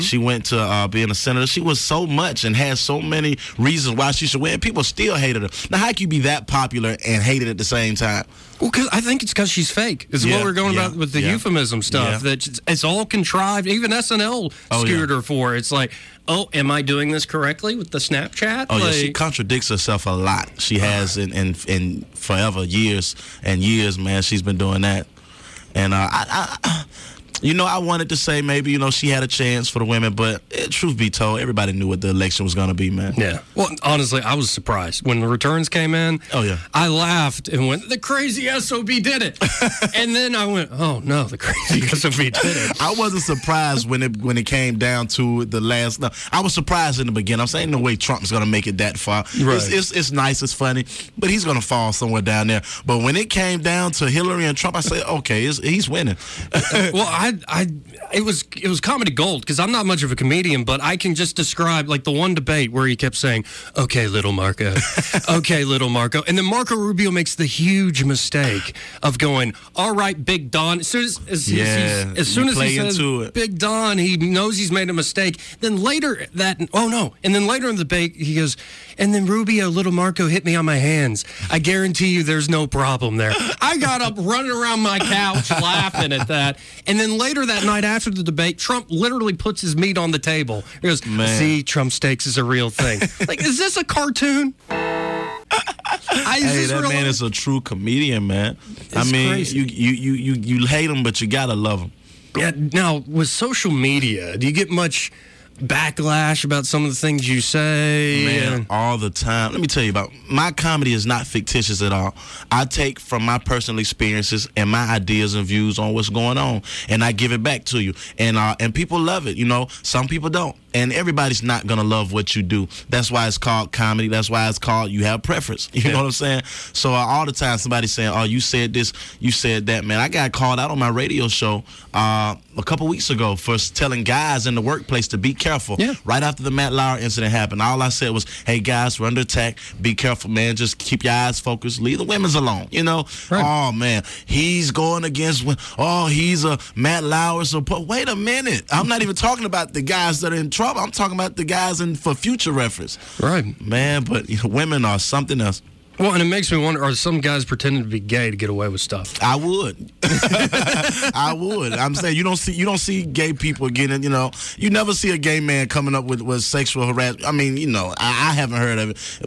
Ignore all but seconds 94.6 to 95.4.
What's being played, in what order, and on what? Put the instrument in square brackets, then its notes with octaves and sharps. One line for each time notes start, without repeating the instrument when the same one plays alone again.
[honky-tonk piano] C2 E7 [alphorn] E3 [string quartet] A4 [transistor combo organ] A#5 B5